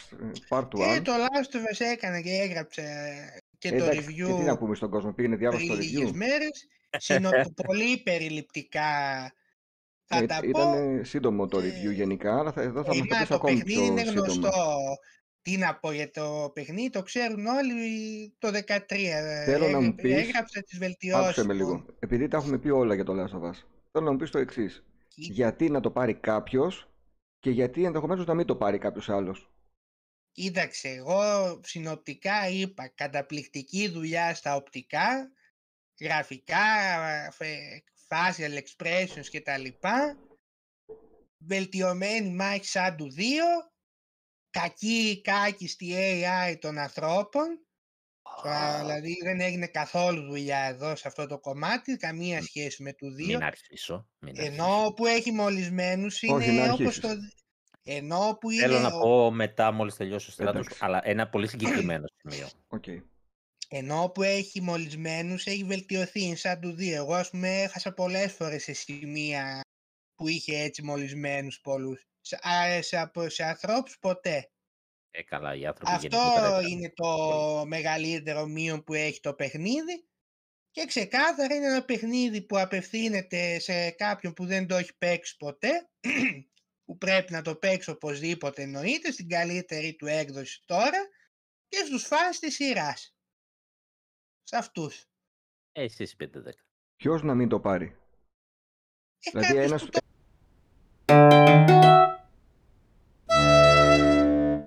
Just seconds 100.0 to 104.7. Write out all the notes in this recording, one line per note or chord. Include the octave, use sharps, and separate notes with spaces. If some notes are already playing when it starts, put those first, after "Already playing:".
D3
G5
D#3
F#4
E5
D2 E5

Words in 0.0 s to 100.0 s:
ε, Part 1. Και το Last of Us έκανε και έγραψε και το review. Και τι να πούμε στον κόσμο, πήγαινε διάβασε το review. μέρες, πολύ περιληπτικά θα ε, τα ήταν πω. σύντομο το review ε, γενικά, αλλά θα, εδώ θα μας το πεις ακόμη πιο σύντομα. είναι γνωστό. Τι να πω για το παιχνίδι, το ξέρουν όλοι το 2013. Θέλω να μου πεις, έγραψε τις βελτιώσεις. με λίγο. Επειδή τα έχουμε πει όλα για το Last of Us, θέλω να μου πεις το εξής. Γιατί να το πάρει κάποιος και γιατί ενδεχομένως να μην το πάρει κάποιος άλλος. Κοίταξε, εγώ συνοπτικά είπα καταπληκτική δουλειά στα οπτικά, γραφικά, facial expressions και τα λοιπά, βελτιωμένη μάχη σαν του 2, κακή κάκιστη AI των ανθρώπων, δηλαδή δεν έγινε καθόλου δουλειά εδώ σε αυτό το κομμάτι, καμία σχέση με του 2. Μην αρχίσω. Ενώ που έχει μολυσμένους είναι όπως το... Ενώ που Θέλω να πω μετά μόλις τελειώσει ο στράτος, αλλά ένα πολύ συγκεκριμένο σημείο. Okay. Ενώ που έχει μολυσμένους έχει βελτιωθεί σαν του 2. Εγώ ας πούμε έχασα πολλές φορές σε σημεία που είχε έτσι μολυσμένους πολλούς. Σε, σε, σε ανθρώπους ποτέ. Ε, καλά, οι άνθρωποι Αυτό είναι το μεγαλύτερο μείον που έχει το παιχνίδι. Και ξεκάθαρα είναι ένα παιχνίδι που απευθύνεται σε κάποιον που δεν το έχει παίξει ποτέ, που πρέπει να το παίξει οπωσδήποτε εννοείται, στην καλύτερη του έκδοση τώρα, και στους φans της σειράς. Σε αυτούς. Ε, εσείς 5-10. Ποιος να μην το πάρει; Ε, Δηλαδή κάποιος ένας, που το...